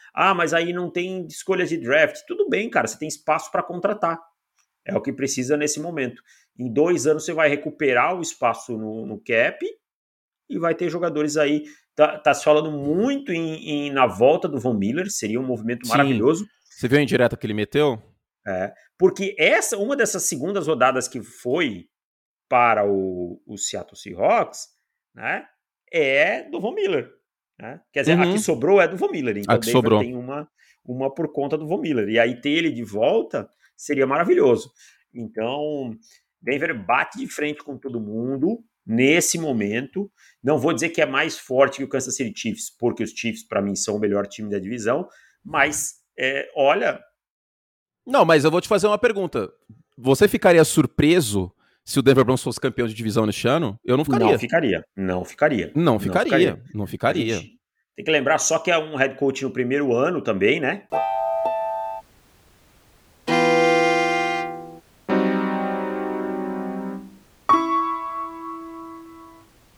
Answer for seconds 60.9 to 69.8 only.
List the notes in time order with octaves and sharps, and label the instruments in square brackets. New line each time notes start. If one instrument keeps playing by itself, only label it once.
[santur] E5 G5 A5 D#6
A5
[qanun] E3 B3 D#5 [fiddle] F4 G4
[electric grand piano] F#3 G3 C4 D#4 F#4
[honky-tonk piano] E4 C#6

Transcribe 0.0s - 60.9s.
Ah, mas aí não tem escolhas de draft. Tudo bem, cara, você tem espaço para contratar. É o que precisa nesse momento. Em dois anos você vai recuperar o espaço no, no cap e vai ter jogadores aí Tá, tá se falando muito em, em, na volta do Von Miller, seria um movimento Sim. maravilhoso. Você viu a indireta que ele meteu? É, porque essa, uma dessas segundas rodadas que foi para o, o Seattle Seahawks, né, é do Von Miller. Né? Quer dizer, uhum. a que sobrou é do Von Miller. Então, a que sobrou. tem uma, uma por conta do Von Miller. E aí ter ele de volta seria maravilhoso. Então, Denver bate de frente com todo mundo, nesse momento. Não vou dizer que é mais forte que o Kansas City Chiefs, porque os Chiefs, para mim, são o melhor time da divisão, mas é, olha. Não, mas eu vou te fazer uma pergunta. Você ficaria surpreso se o Denver Broncos fosse campeão de divisão neste ano? Eu não ficaria. Não ficaria. Não ficaria. Não ficaria. Não ficaria. Não ficaria. Tem que lembrar só que é um head coach no primeiro ano também, né?